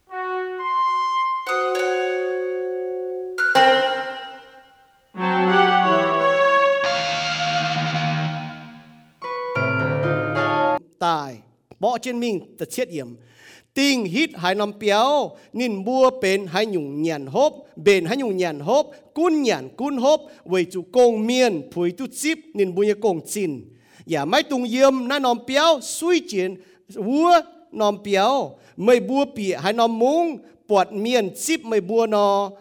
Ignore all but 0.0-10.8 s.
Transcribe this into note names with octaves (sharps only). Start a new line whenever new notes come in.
F#4
C6
F#4 C5 F#5 D#6
C#5 F#5
F6 F#6
C4 A#4 C5 B5
F#3 C4 G5 A5
G4 F#5
E3 E4 C#5
C#5
D#2 F5
B4 C#6
A2 C3 F6 D7
D2
D#4 F4
G#4 C#5 D#5 F5 G#5 A5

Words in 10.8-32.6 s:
tài. Bỏ trên mình tật chết yếm. Tình hít hai năm béo nín bùa bên hai nhung nhàn hốp bên hai nhung nhàn hốp, cún nhàn cún hốp. Với chủ công miền phùi tu chip nín bùa nhẹ công chín อย่าไม่ตุงเยี่ยมนะนอมเปียวซุยจีนวัวนอมเปียวไม่บัวปีให้นอมมุงปวดเมียนซิบไม่บัวนอ